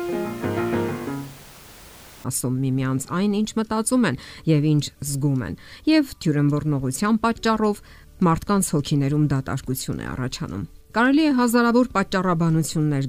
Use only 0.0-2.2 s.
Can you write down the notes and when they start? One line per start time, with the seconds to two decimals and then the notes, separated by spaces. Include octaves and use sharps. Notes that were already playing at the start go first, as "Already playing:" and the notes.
Already playing: F4
0.08 F3 G#3
0.24 A#1
0.41 G#2 F3 A#3
0.57 A#1 F4
0.73 G#2 F3 A#3
0.89 G1
1.07 C#3